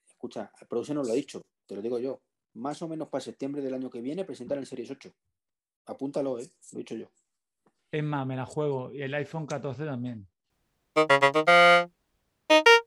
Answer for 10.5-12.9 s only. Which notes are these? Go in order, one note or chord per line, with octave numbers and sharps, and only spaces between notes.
D#3
C#3
C#3
D#3
F3
D#4
A#4